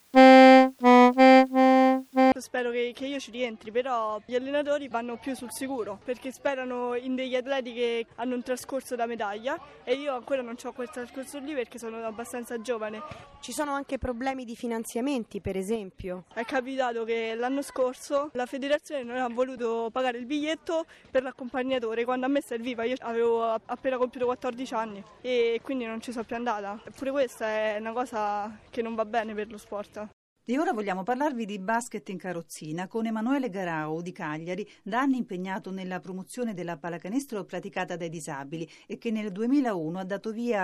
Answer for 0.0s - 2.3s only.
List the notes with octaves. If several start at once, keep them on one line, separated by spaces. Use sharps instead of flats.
C4
B3
C4
C4
C4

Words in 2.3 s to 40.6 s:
Spero che, che, io ci rientri, però gli allenatori vanno più sul sicuro perché sperano in degli atleti che hanno un trascorso da medaglia e io ancora non ho quel trascorso lì perché sono abbastanza giovane. Ci sono anche problemi di finanziamenti, per esempio. È capitato che l'anno scorso la federazione non ha voluto pagare il biglietto per l'accompagnatore quando a me serviva. Io avevo appena compiuto 14 anni e quindi non ci sono più andata. Eppure questa è una cosa che non va bene per lo sport. E ora vogliamo parlarvi di basket in carrozzina con Emanuele Garau di Cagliari, da anni impegnato nella promozione della pallacanestro praticata dai disabili e che nel 2001 ha dato via